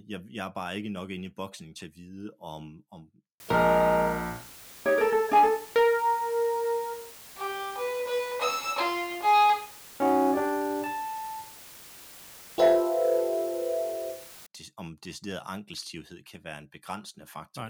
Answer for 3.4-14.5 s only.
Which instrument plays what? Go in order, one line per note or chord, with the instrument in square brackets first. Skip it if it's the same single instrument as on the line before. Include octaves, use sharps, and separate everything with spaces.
[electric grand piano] A#1 F6 [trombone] G#3 [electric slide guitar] A#4
[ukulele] D#4 G4 C#5
A4 A#4
A4
D4 G#4 G#5
A4
[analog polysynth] A#4
[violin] G4
B4
B4
E6
F4
G#4
[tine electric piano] C#4 D#4 F#4
D4 G4 D5
A5
[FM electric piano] F4 G4 A4 B4 C5 E5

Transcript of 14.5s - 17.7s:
om decideret ankelstivhed kan være en begrænsende faktor Nej.